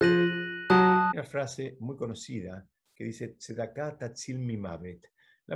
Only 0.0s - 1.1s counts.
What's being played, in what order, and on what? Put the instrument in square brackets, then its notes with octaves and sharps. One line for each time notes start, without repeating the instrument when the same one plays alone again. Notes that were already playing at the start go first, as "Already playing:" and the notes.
[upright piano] F3 [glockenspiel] F#6 A#6 D#7 F#7
[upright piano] F#3 [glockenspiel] A5 D#6 F#6